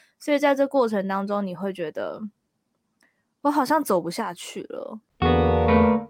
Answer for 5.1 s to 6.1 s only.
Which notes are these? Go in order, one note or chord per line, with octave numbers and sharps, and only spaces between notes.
E2 D3 A#3 B3 F#4 G#4 C#6
A3 A#4 B4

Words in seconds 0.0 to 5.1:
所以在这过程当中，你会觉得我好像走不下去了。